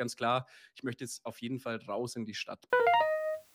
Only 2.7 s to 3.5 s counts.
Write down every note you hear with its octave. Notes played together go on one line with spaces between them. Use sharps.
B4
A#4
F5
A#5
D#5